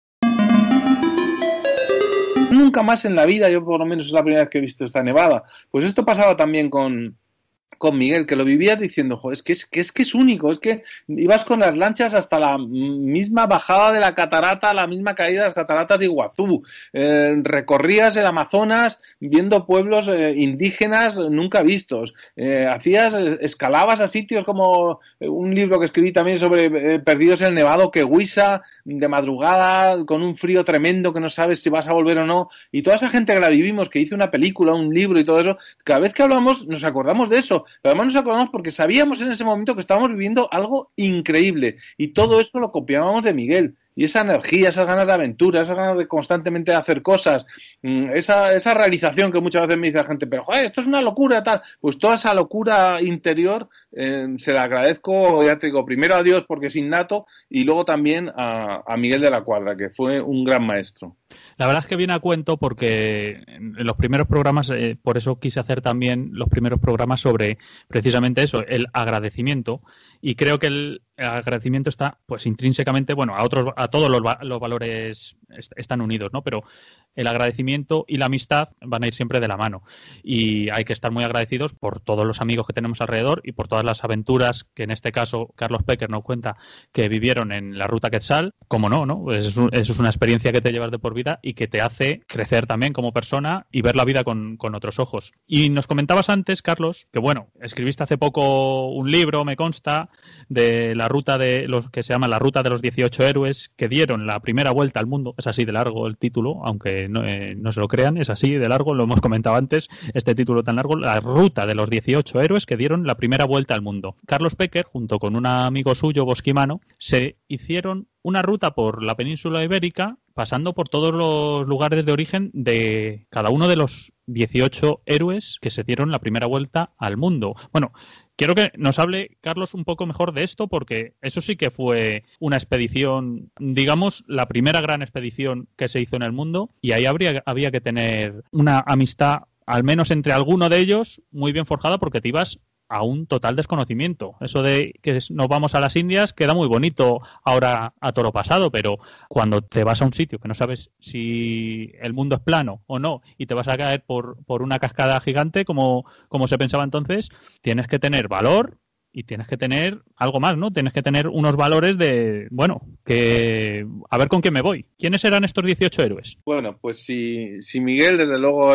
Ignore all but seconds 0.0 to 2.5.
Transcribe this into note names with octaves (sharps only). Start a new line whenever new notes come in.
A#3
G#3
A#3
G#3
C4
C4
E4
F4
E5
C#5
C5
G4
G#4
G4
C4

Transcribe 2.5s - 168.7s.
nunca más en la vida, yo por lo menos es la primera vez que he visto esta nevada. Pues esto pasaba también con con Miguel, que lo vivías diciendo, joder, es que es, que es que es único, es que ibas con las lanchas hasta la misma bajada de la catarata, la misma caída de las cataratas de Iguazú, eh, recorrías el Amazonas viendo pueblos eh, indígenas nunca vistos, eh, hacías, escalabas a sitios como eh, un libro que escribí también sobre eh, perdidos en el Nevado, que Huisa, de madrugada, con un frío tremendo que no sabes si vas a volver o no, y toda esa gente que la vivimos, que hizo una película, un libro y todo eso, cada vez que hablamos nos acordamos de eso, pero además nos acordamos porque sabíamos en ese momento que estábamos viviendo algo increíble y todo eso lo copiábamos de Miguel. Y esa energía, esas ganas de aventura, esas ganas de constantemente hacer cosas, mm, esa, esa realización que muchas veces me dice la gente, pero joder, esto es una locura, tal. Pues toda esa locura interior eh, se la agradezco, ya te digo, primero a Dios porque es innato y luego también a Miguel de la Cuadra, que fue un gran maestro. La verdad es que viene a cuento porque en los primeros programas, eh, por eso quise hacer también los primeros programas sobre precisamente eso, el agradecimiento. Y creo que el agradecimiento está, pues, intrínsecamente, bueno, a otros, a todos los, los valores est- están unidos, ¿no? Pero el agradecimiento y la amistad van a ir siempre de la mano. Y hay que estar muy agradecidos por todos los amigos que tenemos alrededor y por todas las aventuras que en este caso Carlos Pecker nos cuenta que vivieron en la ruta Quetzal. Como no, ¿no? Pues es un- es una experiencia que te llevas de por vida y que te hace crecer también como persona y ver la vida con, con otros ojos. Y nos comentabas antes, Carlos, que bueno, escribiste hace poco un libro, me consta, de la ruta de los que se llama La ruta de los 18 héroes que dieron la primera vuelta al mundo. Es así de largo el título, aunque no, eh, no se lo crean, es así de largo, lo hemos comentado antes, este título tan largo, La ruta de los 18 héroes que dieron la primera vuelta al mundo. Carlos Pecker, junto con un amigo suyo, bosquimano, se hicieron una ruta por la península ibérica, pasando por todos los lugares de origen de cada uno de los 18 héroes que se dieron la primera vuelta al mundo. Bueno, quiero que nos hable Carlos un poco mejor de esto porque eso sí que fue una expedición, digamos, la primera gran expedición que se hizo en el mundo y ahí habría, había que tener una amistad, al menos entre alguno de ellos, muy bien forjada porque te ibas a un total desconocimiento. Eso de que nos vamos a las Indias queda muy bonito ahora a toro pasado, pero cuando te vas a un sitio que no sabes si el mundo es plano o no y te vas a caer por, por una cascada gigante como, como se pensaba entonces, tienes que tener valor y tienes que tener algo más, ¿no? Tienes que tener unos valores de, bueno, que a ver con quién me voy. ¿Quiénes eran estos 18 héroes? Bueno, pues si, si Miguel desde luego